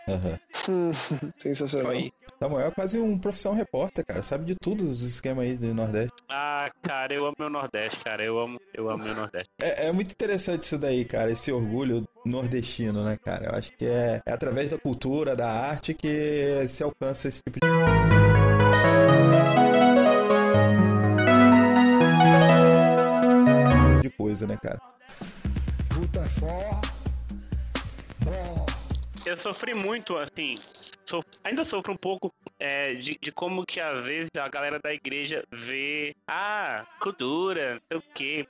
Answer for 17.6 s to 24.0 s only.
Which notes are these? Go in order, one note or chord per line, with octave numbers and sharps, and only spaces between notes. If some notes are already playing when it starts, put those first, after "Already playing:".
E3 B4
G#1 A#4
G#2 B4
G#2 C#5
G#2 B4
D#5
E3 C#5
C#3 D#5
G#3 E5
E5
B3 F#5
E5
B3 F#5
C#5
G#3 D#5
G#3 C#5
G#2 D#5
F#3
G#2
F#5
B3 E5
B3 A#5
B3 A#5
E3 G#5
F#5
E3 G#5
C#5
D#5
B3 E5
B3
B3
B3
C#3 D#5
D#5
D#2 C#5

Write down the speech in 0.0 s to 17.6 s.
Aham. Sensacional. Samuel é quase um profissão repórter, cara. Sabe de tudo os esquemas aí do Nordeste. Ah, cara, eu amo meu Nordeste, cara. Eu amo, eu amo meu Nordeste. É, é muito interessante isso daí, cara. Esse orgulho nordestino, né, cara? Eu acho que é, é através da cultura, da arte que se alcança esse tipo